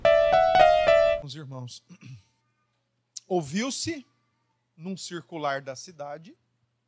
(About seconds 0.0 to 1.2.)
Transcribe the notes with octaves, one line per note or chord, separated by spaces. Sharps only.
D5 E5
E5 F#5
F#5
D#5 F5
D5 E5